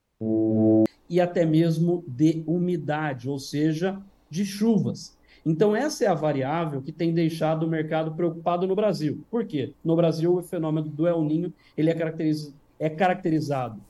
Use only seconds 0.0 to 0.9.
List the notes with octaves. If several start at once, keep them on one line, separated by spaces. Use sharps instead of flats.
A2
A2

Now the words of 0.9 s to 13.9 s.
e até mesmo de umidade, ou seja, de chuvas. Então, essa é a variável que tem deixado o mercado preocupado no Brasil. Por quê? No Brasil, o fenômeno do El Ninho ele é, caracteriz... é caracterizado